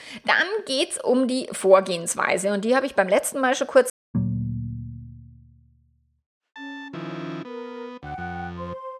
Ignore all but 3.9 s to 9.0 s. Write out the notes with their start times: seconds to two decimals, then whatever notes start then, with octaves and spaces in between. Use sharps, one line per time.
4.15 D2 A#2 F#3 A#3
6.56 C#4 A5
6.93 D#3 F3 E4
7.45 B3 A#4
8.03 D2 F#5 G5 F#6
8.18 F2
8.57 C5 C6